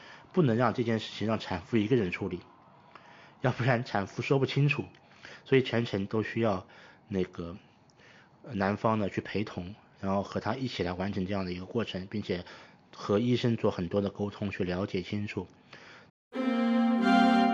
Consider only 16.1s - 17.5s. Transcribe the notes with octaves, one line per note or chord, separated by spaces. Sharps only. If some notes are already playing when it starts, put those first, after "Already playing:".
A#3 C4
G3 A#3 C4 F5 G5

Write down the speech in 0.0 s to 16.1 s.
不能让这件事情让产妇一个人处理。要不然产妇说不清楚，所以全程都需要那个男方呢去陪同，然后和他一起来完成这样的一个过程，并且和医生做很多的沟通，去了解清楚